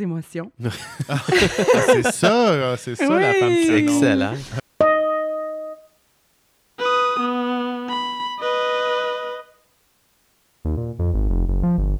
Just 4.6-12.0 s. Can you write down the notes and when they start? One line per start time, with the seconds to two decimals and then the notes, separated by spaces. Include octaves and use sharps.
4.81 D#5
6.79 B4 D#6
7.20 B3
7.89 B5
8.39 B4 D#5
10.65 D#2
10.77 A#2
10.99 F2
11.14 G#1
11.29 F1
11.49 F#1
11.63 F3
11.78 G1